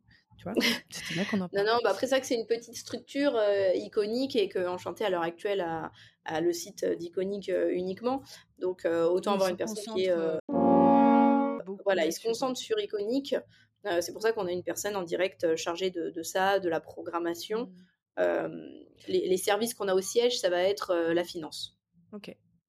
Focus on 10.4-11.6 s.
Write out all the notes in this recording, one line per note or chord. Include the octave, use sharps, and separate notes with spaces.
G2 F3 A#3 C#4